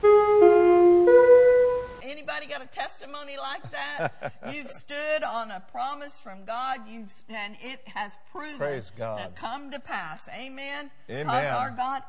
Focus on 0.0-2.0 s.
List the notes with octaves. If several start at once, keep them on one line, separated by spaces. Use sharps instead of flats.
G#4
F4
B4